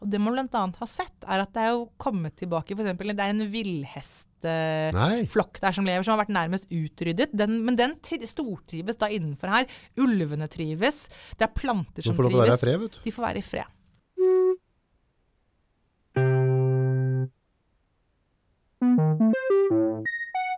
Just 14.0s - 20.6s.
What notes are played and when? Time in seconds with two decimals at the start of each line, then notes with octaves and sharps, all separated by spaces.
14.18 F#4
16.16 C3 G4
18.81 B3
18.98 D#3
19.20 A3
19.33 C5
19.50 G4
19.70 A2
20.05 A#6
20.35 F#5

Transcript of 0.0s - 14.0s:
Og det man bl.a. har sett, er at det er jo kommet tilbake eksempel, Det er en villhestflokk der som lever, som har vært nærmest utryddet. Den, men den stortrives da innenfor her. Ulvene trives. Det er planter som får lov til å være i fred, vet du. De får være i fred.